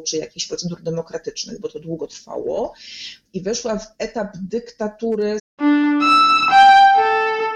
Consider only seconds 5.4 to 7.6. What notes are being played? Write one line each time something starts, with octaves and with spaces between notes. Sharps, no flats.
D4
E6
G5
A4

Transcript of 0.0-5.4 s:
czy jakichś procedur demokratycznych, bo to długo trwało, i weszła w etap dyktatury